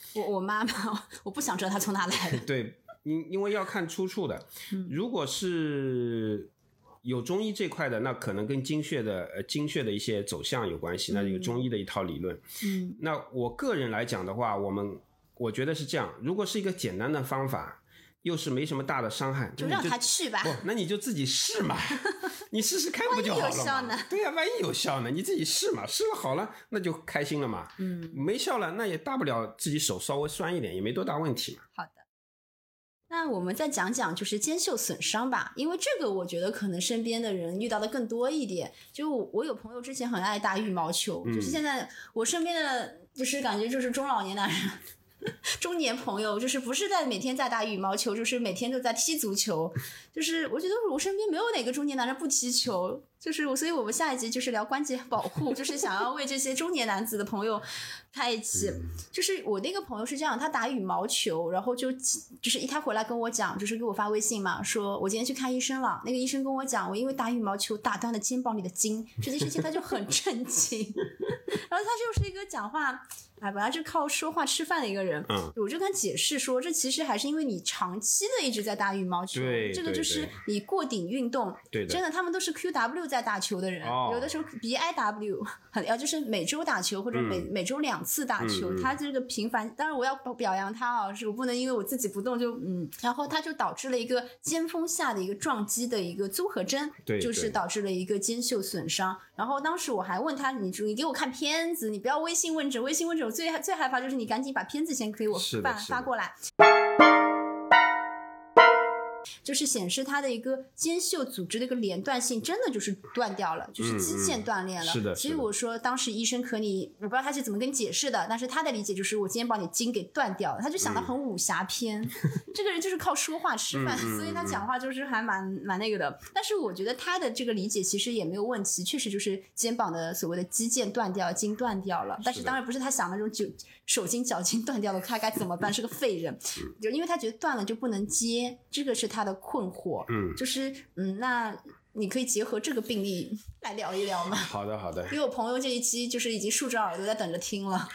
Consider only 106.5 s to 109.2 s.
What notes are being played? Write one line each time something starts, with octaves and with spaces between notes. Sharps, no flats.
G#4 E5 F5 A5 C#6
D#4 D5 F5 C6 C#6
F5 F#5 A#5 B5
A#4 B4 E5 F5 B5 C6